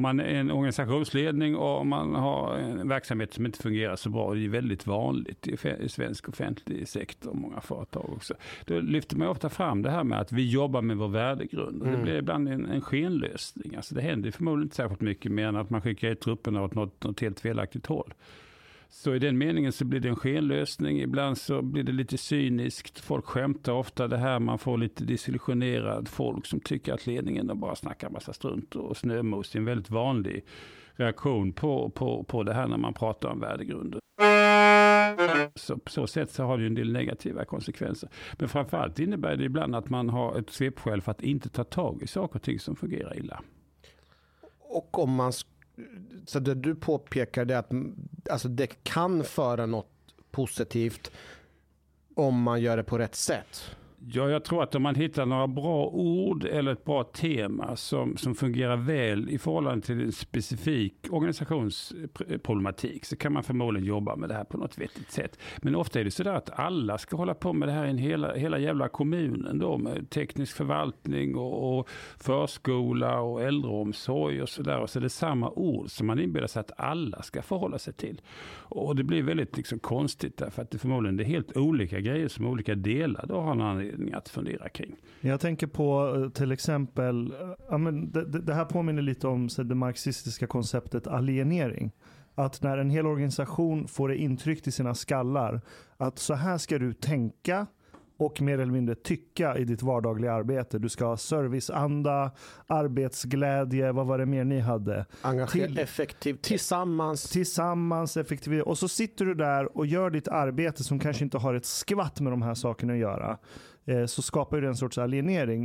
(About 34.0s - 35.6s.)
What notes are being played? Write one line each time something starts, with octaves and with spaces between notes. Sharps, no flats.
G#3
F3
E3
D3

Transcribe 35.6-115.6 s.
Så på så sätt så har det ju en del negativa konsekvenser. Men framförallt innebär det ibland att man har ett svepskäl för att inte ta tag i saker och ting som fungerar illa. Och om man... Så det du påpekar det är att alltså det kan föra något positivt om man gör det på rätt sätt. Ja, jag tror att om man hittar några bra ord eller ett bra tema som, som fungerar väl i förhållande till en specifik organisationsproblematik så kan man förmodligen jobba med det här på något vettigt sätt. Men ofta är det sådär att alla ska hålla på med det här i hela, hela jävla kommunen då med teknisk förvaltning och, och förskola och äldreomsorg och sådär. Och så är det samma ord som man inbillar sig att alla ska förhålla sig till. Och det blir väldigt liksom konstigt därför att det förmodligen är helt olika grejer som olika delar då har någon anledning att fundera kring. Jag tänker på eh, till exempel, eh, ja, men det, här påminner lite om så, det marxistiska konceptet alienering. Att när en hel organisation får det intryckt i sina skallar att så här ska du tänka och mer eller mindre tycka i ditt vardagliga arbete. Du ska ha serviceanda, arbetsglädje, vad var det mer ni hade? Engagera, Till- effektivt, tillsammans. Tillsammans, effektivitet. Och så sitter du där och gör ditt arbete som kanske inte har ett skvatt med de här sakerna att göra. Eh, så skapar det en sorts alienering.